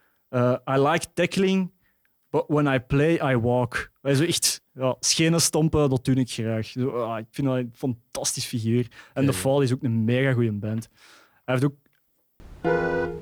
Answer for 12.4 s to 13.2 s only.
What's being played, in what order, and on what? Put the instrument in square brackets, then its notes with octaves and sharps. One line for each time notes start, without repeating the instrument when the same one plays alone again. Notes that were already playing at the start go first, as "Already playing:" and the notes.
[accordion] F2 B4 [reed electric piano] E3 G#4 A#4 [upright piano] F4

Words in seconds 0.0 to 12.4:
Uh, I like tackling, but when I play, I walk. Hij zo echt, ja, schenen stampen, dat doe ik graag. Zo, ah, ik vind dat een fantastisch figuur. En Ja, The. Fall is ook een mega goede band. Hij heeft ook